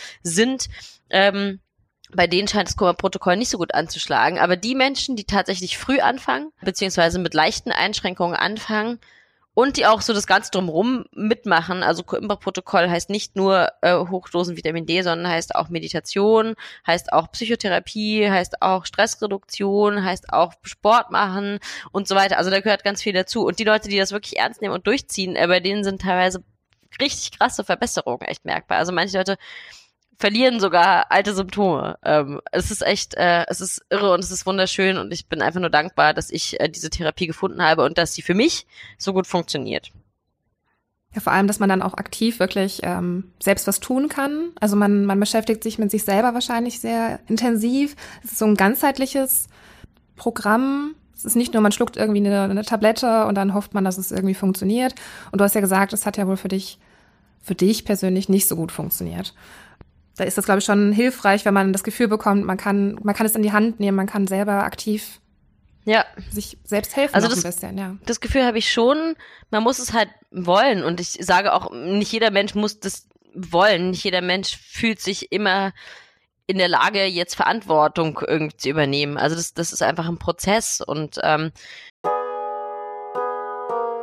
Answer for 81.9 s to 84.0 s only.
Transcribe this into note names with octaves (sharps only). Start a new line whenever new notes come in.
B3 G#4 D5 G#5
B3 G#4
A#3